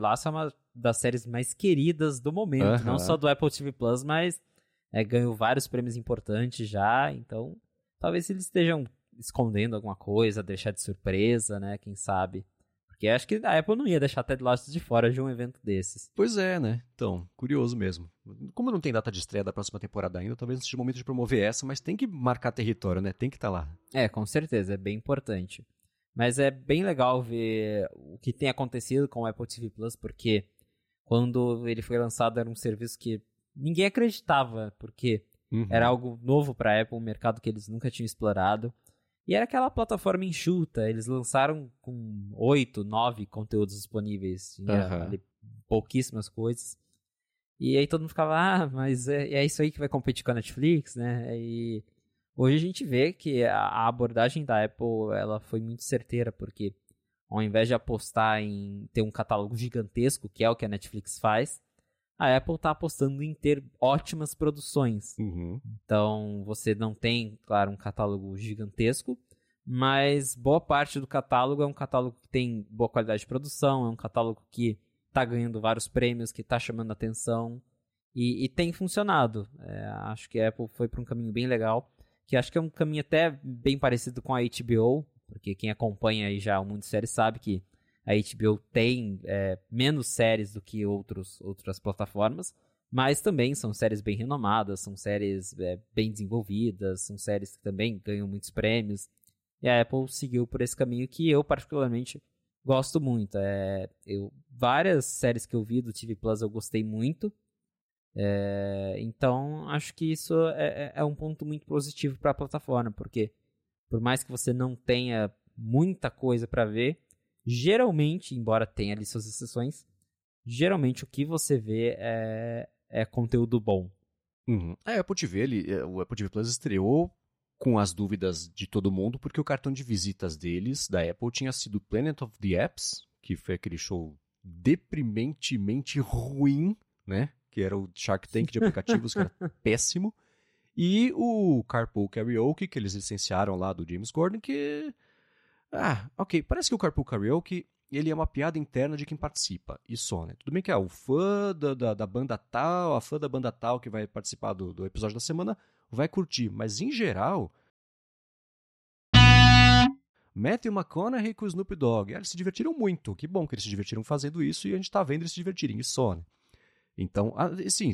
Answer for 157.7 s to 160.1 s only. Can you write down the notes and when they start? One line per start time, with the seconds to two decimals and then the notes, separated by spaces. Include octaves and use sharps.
159.14 A#1 B3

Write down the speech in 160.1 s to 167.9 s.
Matthew McConaughey com o Snoop Dogg, eles se divertiram muito, que bom que eles se divertiram fazendo isso e a gente tá vendo eles se divertirem, e só, né? Então, sim,